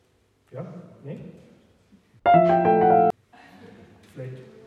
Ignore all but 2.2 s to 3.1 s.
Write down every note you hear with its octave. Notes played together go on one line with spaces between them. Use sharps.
F5
F3 E5
G5
A3 G5
F#5
F5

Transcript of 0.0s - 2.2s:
Ja? Nee?